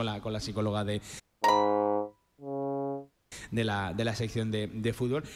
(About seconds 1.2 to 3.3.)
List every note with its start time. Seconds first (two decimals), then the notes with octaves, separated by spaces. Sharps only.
1.44 G#2 A#5 B5
2.41 C#3